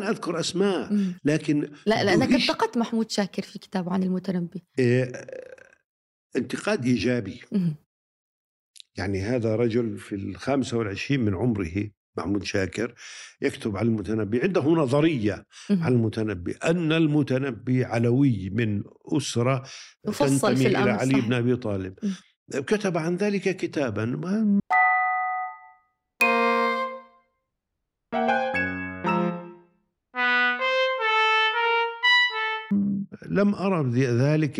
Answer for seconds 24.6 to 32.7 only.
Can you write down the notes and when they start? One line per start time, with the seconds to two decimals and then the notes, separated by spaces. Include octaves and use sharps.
24.71 F#5 A5 D#6 B6
26.21 A#3 C5 D#7
28.12 A#3 E5 F#5 G5
28.28 C5 G5 G#5 F#6
28.53 F#2 G#6 C#7 E7
29.04 F3 G#3 A#5 E6 E7
30.16 B3
30.60 C5
31.00 A4
31.54 A#4
32.03 B5
32.33 A4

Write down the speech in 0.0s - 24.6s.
أذكر أسماء لكن لا لأنك انتقدت محمود شاكر في كتابه عن المتنبي. إيه انتقاد إيجابي. يعني هذا رجل في الخامسة والعشرين من عمره محمود شاكر يكتب عن المتنبي. عنده نظرية عن المتنبي. أن المتنبي علوي من أسرة تنتمي إلى علي بن أبي طالب. كتب عن ذلك كتابا.